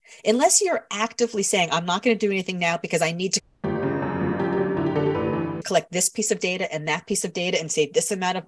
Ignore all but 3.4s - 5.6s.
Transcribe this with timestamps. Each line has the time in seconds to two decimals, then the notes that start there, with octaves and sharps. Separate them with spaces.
3.64 G1 G4
3.83 C#3
4.02 F#2
4.21 G1
4.40 F#2 G4
4.53 G4
4.58 D3
4.77 D3 E4
4.86 G4
4.95 D3 A4
5.06 G4
5.15 A1 B4
5.33 E3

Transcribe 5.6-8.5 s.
collect this piece of data and that piece of data and save this amount of